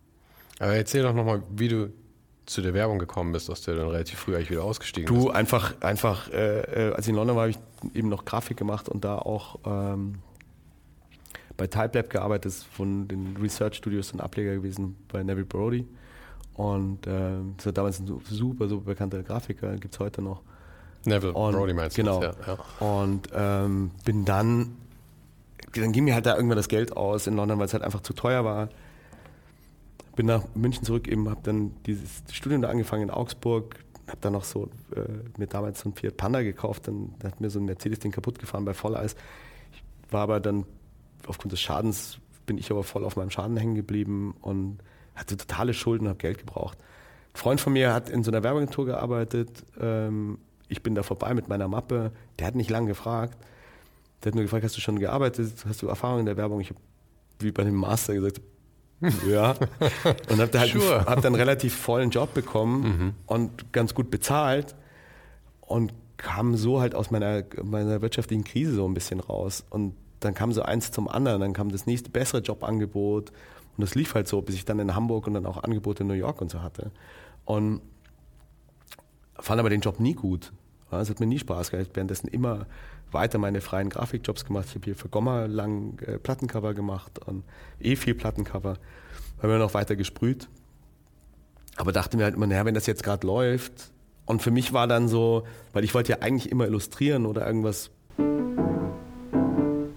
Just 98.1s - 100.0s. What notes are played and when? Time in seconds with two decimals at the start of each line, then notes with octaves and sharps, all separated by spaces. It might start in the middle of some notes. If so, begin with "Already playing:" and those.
98.18 D3 D4
98.38 B3
98.58 G1 F#2 E3
99.33 G1 G2 C3 E3 C4
99.58 D3 D4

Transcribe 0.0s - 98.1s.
Aber erzähl doch nochmal, wie du zu der Werbung gekommen bist, dass du dann relativ früh eigentlich wieder ausgestiegen du, bist. Du, einfach, einfach, äh, als ich in London war, habe ich eben noch Grafik gemacht und da auch ähm, bei TypeLab gearbeitet, ist von den Research Studios ein Ableger gewesen bei Neville Brody. Und äh, das war damals ein super, super bekannter Grafiker, gibt es heute noch. Neville und, Brody meinst du? Genau. Das, ja, ja. Und ähm, bin dann, dann ging mir halt da irgendwann das Geld aus in London, weil es halt einfach zu teuer war. Bin nach München zurück, eben habe dann dieses Studium da angefangen in Augsburg, habe dann noch so äh, mir damals so ein Fiat Panda gekauft, dann hat mir so ein Mercedes den kaputt gefahren bei Volleis. Ich war aber dann aufgrund des Schadens bin ich aber voll auf meinem Schaden hängen geblieben und hatte totale Schulden, habe Geld gebraucht. Ein Freund von mir hat in so einer Werbeagentur gearbeitet. Ähm, ich bin da vorbei mit meiner Mappe. Der hat nicht lange gefragt. Der hat nur gefragt, hast du schon gearbeitet? Hast du Erfahrung in der Werbung? Ich habe wie bei dem Master gesagt, ja. Und habe halt sure. hab dann relativ vollen Job bekommen mhm. und ganz gut bezahlt und kam so halt aus meiner, meiner wirtschaftlichen Krise so ein bisschen raus. Und dann kam so eins zum anderen, dann kam das nächste bessere Jobangebot und das lief halt so, bis ich dann in Hamburg und dann auch Angebote in New York und so hatte. Und fand aber den Job nie gut. Es hat mir nie Spaß gemacht. Ich habe währenddessen immer weiter meine freien Grafikjobs gemacht. Ich habe hier für Gomma lang äh, Plattencover gemacht und eh viel Plattencover. Habe mir noch weiter gesprüht. Aber dachte mir halt immer, naja, wenn das jetzt gerade läuft. Und für mich war dann so, weil ich wollte ja eigentlich immer illustrieren oder irgendwas